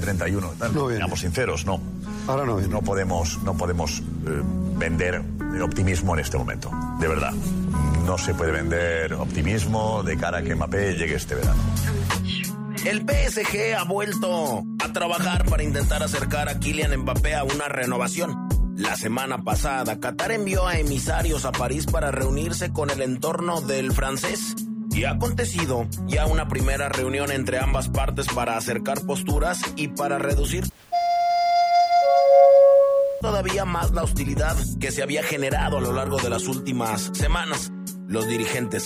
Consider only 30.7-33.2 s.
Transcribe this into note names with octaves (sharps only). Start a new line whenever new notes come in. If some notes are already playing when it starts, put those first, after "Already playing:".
F5
C#5